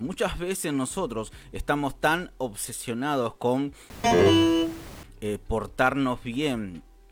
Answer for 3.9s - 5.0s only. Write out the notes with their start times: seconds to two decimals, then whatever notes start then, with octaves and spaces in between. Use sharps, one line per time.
4.04 A#3
4.11 F2
4.19 G2
4.26 E3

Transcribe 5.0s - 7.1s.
eh, portarnos bien,